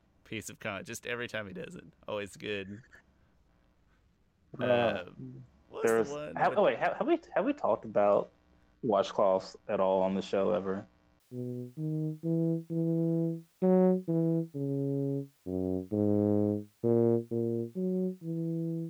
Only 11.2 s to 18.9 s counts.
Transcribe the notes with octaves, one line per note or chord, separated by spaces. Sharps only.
B2
D#3
E3
E3
F#3
E3
C#3
F#2
G#2
A#2
A#2
F#3
E3